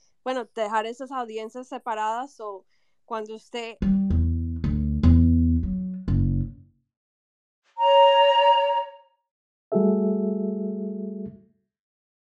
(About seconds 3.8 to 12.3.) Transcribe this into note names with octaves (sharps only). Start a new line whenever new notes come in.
G3
E2
D2
E2
F#3
F#1
C#5 A#5
G3 A3 F#4 G#4 A4 E5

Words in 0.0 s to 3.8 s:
bueno, dejar esas audiencias separadas o cuando usted